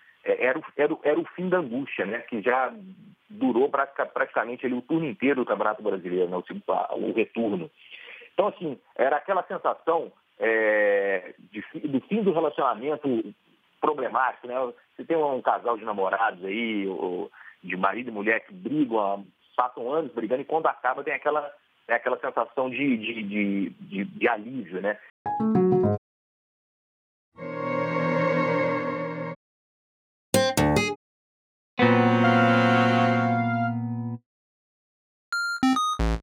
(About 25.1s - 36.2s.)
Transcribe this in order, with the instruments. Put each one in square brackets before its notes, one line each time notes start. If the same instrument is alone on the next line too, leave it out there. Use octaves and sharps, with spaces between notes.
[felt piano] G#5
A3
F#3
F#3
G#2
[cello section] B2 E3 D4 A#4 C5 C#5
[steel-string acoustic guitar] C4
D2
G#4
[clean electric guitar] A#2 B3 [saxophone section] F#3 C4 [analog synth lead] B4
[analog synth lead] F5
[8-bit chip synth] F6
C4
D#6
A1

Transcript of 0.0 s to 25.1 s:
é, era, o, era, o, era o fim da angústia, né? que já durou praticamente o turno inteiro do Campeonato Brasileiro, né? o, o retorno. Então, assim, era aquela sensação é, de, do fim do relacionamento problemático, né? Você tem um casal de namorados aí, ou de marido e mulher que brigam passam anos brigando e quando acaba tem aquela, tem aquela sensação de, de, de, de, de alívio, né?